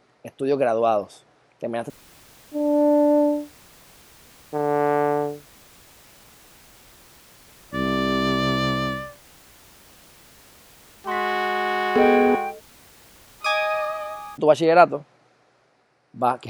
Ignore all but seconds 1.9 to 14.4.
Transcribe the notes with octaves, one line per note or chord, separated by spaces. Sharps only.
D4
D3
C2 C3 D5
G#3 F#4 C6 B6
B3 G#4 A4 D#5 G5
D#5 G#5 D6 D#6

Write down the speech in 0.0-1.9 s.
estudios graduados. Terminaste